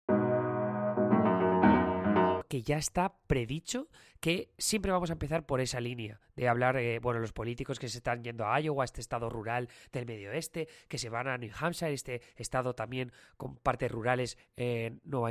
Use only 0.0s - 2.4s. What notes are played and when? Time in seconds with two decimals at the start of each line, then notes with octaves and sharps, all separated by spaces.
0.09 G#2 B2
0.97 G#2 B2
1.11 F#2 A2
1.25 F#2
1.40 F#2
1.52 F#2
1.62 E2 G#2
1.74 F#2
2.04 G#2
2.16 F#2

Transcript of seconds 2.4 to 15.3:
que ya está predicho que siempre vamos a empezar por esa línea de hablar, eh, bueno, los políticos que se están yendo a Iowa, este estado rural del medio oeste, que se van a New Hampshire, este estado también con partes rurales en Nueva